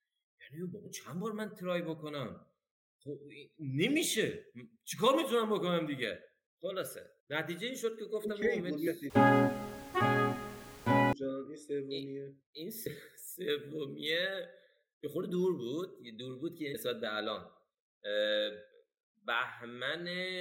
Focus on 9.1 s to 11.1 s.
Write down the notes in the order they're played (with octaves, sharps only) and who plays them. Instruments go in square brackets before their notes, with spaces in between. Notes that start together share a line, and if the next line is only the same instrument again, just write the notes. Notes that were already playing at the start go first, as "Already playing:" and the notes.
[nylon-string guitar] B2 G#3 C#4 [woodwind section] G#4
[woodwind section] F#4
[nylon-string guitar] B2 G#3 C#4 [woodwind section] G#4
[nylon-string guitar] B2 G#3 C#4 [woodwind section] B4